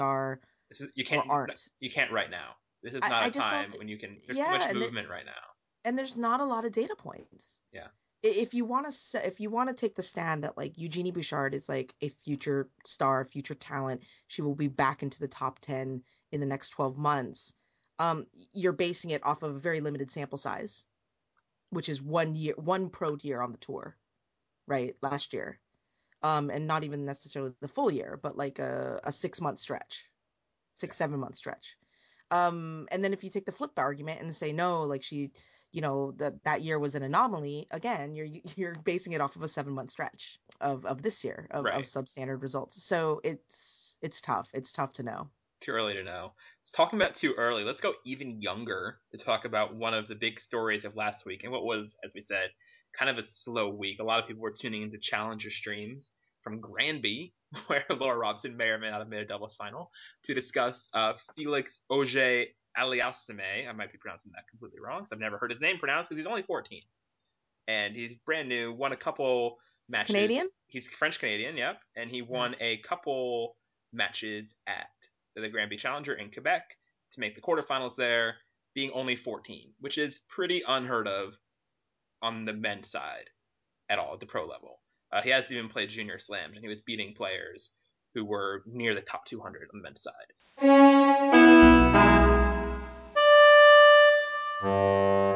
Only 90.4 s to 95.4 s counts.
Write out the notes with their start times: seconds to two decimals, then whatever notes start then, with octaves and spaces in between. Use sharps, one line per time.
90.61 C#4
91.33 B3 E4
91.62 B1
91.93 G#3 D#4 E4
93.16 D5
94.62 G2